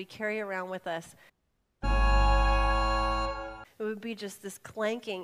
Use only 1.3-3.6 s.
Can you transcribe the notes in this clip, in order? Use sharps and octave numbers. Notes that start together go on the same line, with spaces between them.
G1 A2 C#5 G#5 F6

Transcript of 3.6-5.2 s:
it would be just this clanking.